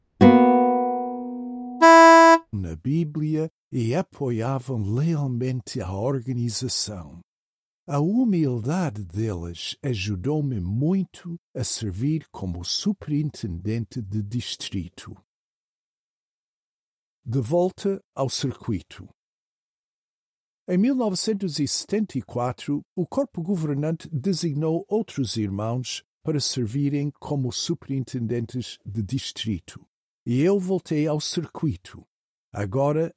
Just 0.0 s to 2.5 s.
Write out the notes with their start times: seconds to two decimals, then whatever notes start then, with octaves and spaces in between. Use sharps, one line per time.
0.21 A#3 B3 F#4
1.82 E4